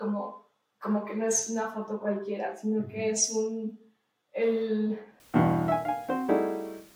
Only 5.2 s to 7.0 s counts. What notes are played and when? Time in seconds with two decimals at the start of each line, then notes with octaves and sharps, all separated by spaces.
5.34 E2 G2 B2 E3
5.68 E5 G#5
5.85 F5 G#5
6.09 C4 F#4 C5
6.28 G3 A3 D#4 E4 F#4 G#4